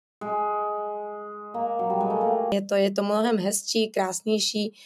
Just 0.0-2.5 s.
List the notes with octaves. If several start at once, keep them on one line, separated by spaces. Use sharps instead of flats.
G#3
A#3
F#3
G3
G#3
A3
A#3